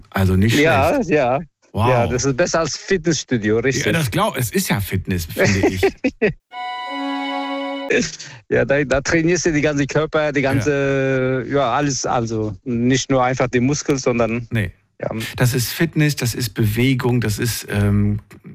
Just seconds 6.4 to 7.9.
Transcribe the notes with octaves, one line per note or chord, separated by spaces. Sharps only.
F#5 B5
C#4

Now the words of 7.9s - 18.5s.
ja, da, da, trainierst du die ganze Körper, die ganze, ja. ja, alles, also nicht nur einfach die Muskeln, sondern. Nee. Ja. Das ist Fitness, das ist Bewegung, das ist ähm,